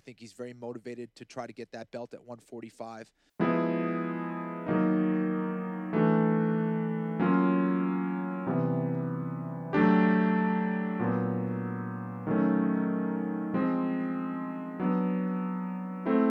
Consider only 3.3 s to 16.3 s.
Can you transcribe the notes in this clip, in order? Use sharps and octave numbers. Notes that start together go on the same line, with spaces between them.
F3 G#3 B3 E4 G#4
D#3 F#3 A#3 D#4
E3 A3 D4 F#4
F#3 A#3 C#4 F4
C3 E3 G3 B3
F#3 A3 D4 G4
A#2 F#3 B3
D#3 F#3 A3 C#4
F3 G#3 C4
F#3 B3 D4
A3 C4 E4